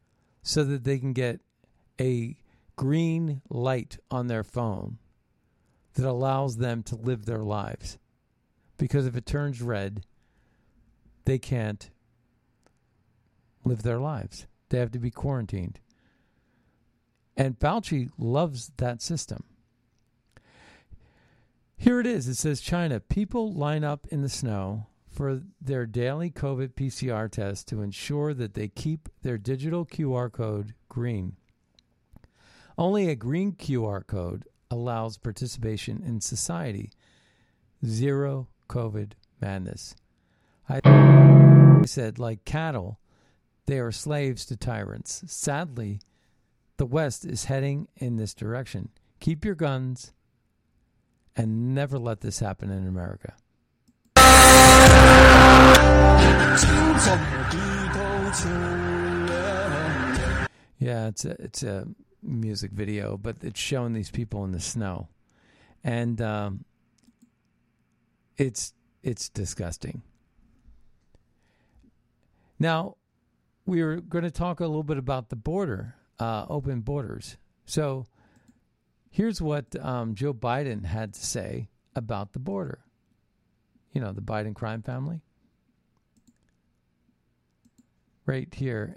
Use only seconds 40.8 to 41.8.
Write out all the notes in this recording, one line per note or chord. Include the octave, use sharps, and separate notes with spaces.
C#3 E3 F#3 G#3 D#4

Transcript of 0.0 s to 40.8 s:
so that they can get a green light on their phone that allows them to live their lives. Because if it turns red, they can't live their lives. They have to be quarantined. And Fauci loves that system. Here it is. It says China. People line up in the snow for their daily COVID PCR test to ensure that they keep their digital QR code green. Only a green QR code allows participation in society. Zero COVID madness. I